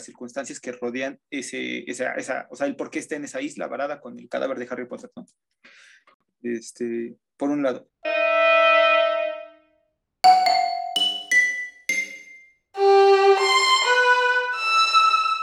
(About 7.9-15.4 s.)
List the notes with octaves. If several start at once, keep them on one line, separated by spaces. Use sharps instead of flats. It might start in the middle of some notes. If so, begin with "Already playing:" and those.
D#4 E5
F#5
F5
F#7
B6
C7
G4
C6
B4
E6